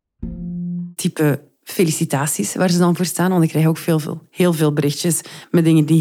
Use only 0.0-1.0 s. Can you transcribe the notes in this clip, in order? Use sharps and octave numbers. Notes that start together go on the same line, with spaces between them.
F3